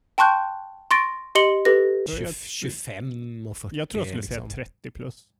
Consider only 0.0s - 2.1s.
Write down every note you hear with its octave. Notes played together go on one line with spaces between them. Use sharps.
G5 A5 C6 C#6 F#6 G6
C6 C#6 A6 A#6 D7
G4 D#5 C6 C#7 F#7 G7
G4 A4 B4 A#6